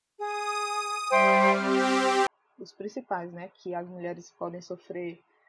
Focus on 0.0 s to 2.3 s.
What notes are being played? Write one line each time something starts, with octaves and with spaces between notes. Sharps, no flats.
G#4 D#6
G3 C5 E5 G5
C4 G4 F6